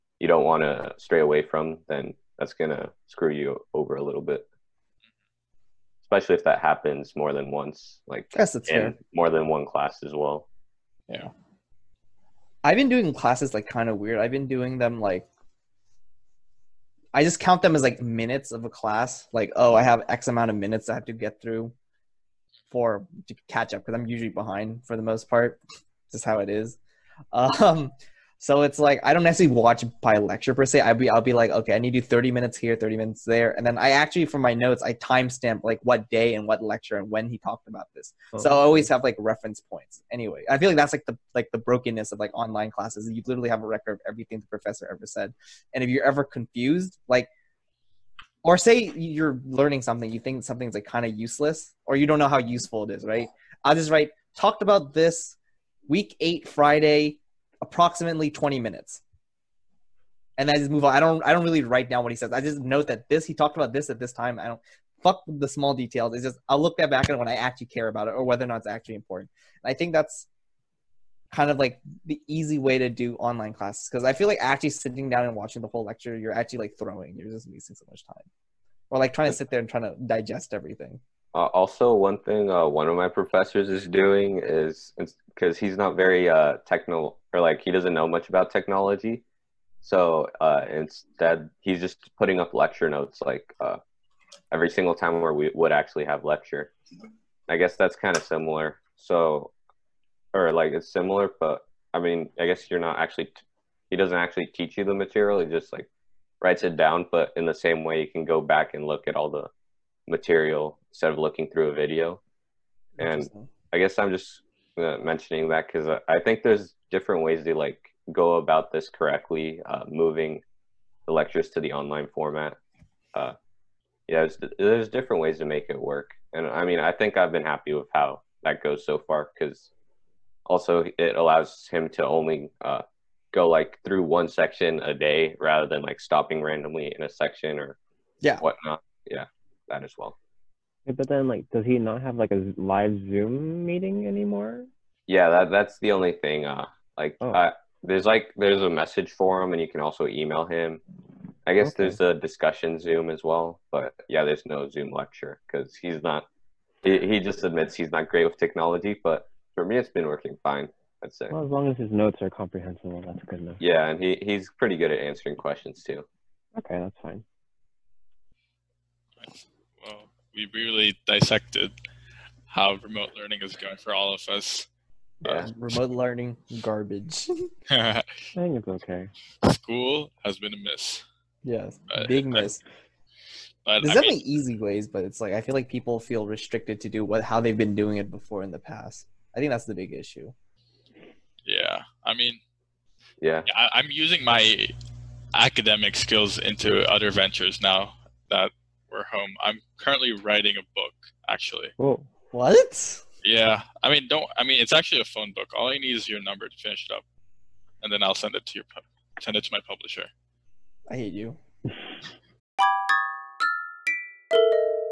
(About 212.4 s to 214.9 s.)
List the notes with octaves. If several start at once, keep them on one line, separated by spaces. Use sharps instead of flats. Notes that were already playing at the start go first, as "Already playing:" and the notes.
G5 B5 D6 G#6
C#6 D#6 G#6 A6
E6 F6 A6
B6 D7
A4 A#4 E5
D#5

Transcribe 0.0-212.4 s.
you don't want to stray away from, then that's gonna screw you over a little bit. Especially if that happens more than once, like I guess that's fair. in more than one class as well. Yeah. I've been doing classes like kind of weird. I've been doing them like I just count them as like minutes of a class. Like, oh, I have X amount of minutes I have to get through for to catch up because I'm usually behind for the most part. Just how it is. Um, so it's like I don't necessarily watch by lecture per se. I'll be I'll be like, okay, I need to do 30 minutes here, 30 minutes there, and then I actually for my notes I timestamp like what day and what lecture and when he talked about this. So I oh. always have like reference points. Anyway, I feel like that's like the like the brokenness of like online classes. You literally have a record of everything the professor ever said, and if you're ever confused, like, or say you're learning something, you think something's like kind of useless, or you don't know how useful it is, right? I'll just write talked about this week eight Friday, approximately 20 minutes. And I just move on. I don't I don't really write down what he says. I just note that this he talked about this at this time. I don't fuck the small details. It's just I'll look that back at it when I actually care about it or whether or not it's actually important. And I think that's kind of like the easy way to do online classes because I feel like actually sitting down and watching the whole lecture, you're actually like throwing. You're just wasting so much time. Or like trying to sit there and trying to digest everything. Uh, also, one thing uh, one of my professors is doing is because he's not very uh, techno or like he doesn't know much about technology. So uh, instead, he's just putting up lecture notes like uh, every single time where we would actually have lecture. I guess that's kind of similar. So, or like it's similar, but I mean, I guess you're not actually. T- he doesn't actually teach you the material. He just like writes it down, but in the same way, you can go back and look at all the material instead of looking through a video. And I guess I'm just uh, mentioning that because I, I think there's different ways to like go about this correctly, uh, moving the lectures to the online format. Uh, yeah, there's, there's different ways to make it work, and I mean, I think I've been happy with how that goes so far because also it allows him to only uh, go like through one section a day rather than like stopping randomly in a section or Yeah. whatnot. Yeah, that as well. Yeah, But then, like, does he not have like a live Zoom meeting anymore? Yeah, that that's the only thing. Uh, like, Oh. uh, there's like there's a message for him, and you can also email him. I guess Okay. there's a discussion Zoom as well, but yeah, there's no Zoom lecture because he's not. He he just admits he's not great with technology, but for me, it's been working fine. I'd say. Well, as long as his notes are comprehensible, that's good enough. Yeah, and he he's pretty good at answering questions too. Okay, that's fine. Well, we really dissected how remote learning is going for all of us. Yeah. Remote learning garbage. I think it's okay. School has been a miss. yes, Uh, big I- miss. But There's I mean, definitely easy ways, but it's like I feel like people feel restricted to do what how they've been doing it before in the past. I think that's the big issue. yeah, I mean, Yeah, I, I'm using my academic skills into other ventures now that we're home. I'm currently writing a book, actually. Whoa. What? Yeah, I mean, don't. I mean, it's actually a phone book. All I need is your number to finish it up, and then I'll send it to your pu- send it to my publisher. I hate you.